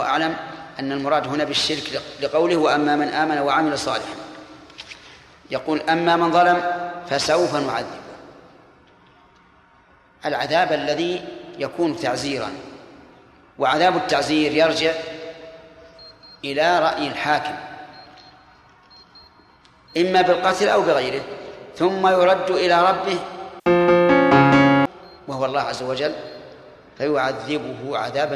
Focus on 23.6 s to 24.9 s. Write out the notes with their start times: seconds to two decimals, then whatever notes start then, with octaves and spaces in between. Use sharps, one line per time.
23.66 F3
23.88 F3
24.09 C#4
24.31 C#3
24.52 C#4